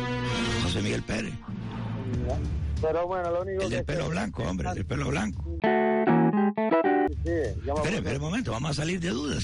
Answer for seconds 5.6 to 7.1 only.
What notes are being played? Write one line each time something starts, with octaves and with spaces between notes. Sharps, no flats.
A3 F#4
E3 A#3 C#4 E4 F#4
G#3 G4
A3
E4 B4 E5
D4 F#4 G4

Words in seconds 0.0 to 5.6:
José Miguel Pérez. Pero bueno, lo único El del que... pelo blanco, hombre, el del pelo blanco.